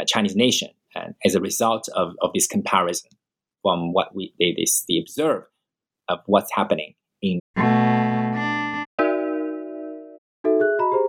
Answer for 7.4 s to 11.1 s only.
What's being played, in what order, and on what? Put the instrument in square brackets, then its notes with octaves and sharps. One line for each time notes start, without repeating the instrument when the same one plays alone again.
[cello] B2 A3
D4
[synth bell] D#4 F#4 A#4 D5 E5
[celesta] D#4 F#4 A4 E5
G#4 E5 F#6
F#4 D#5 A#5 B5
G4 G#4 C5 A#5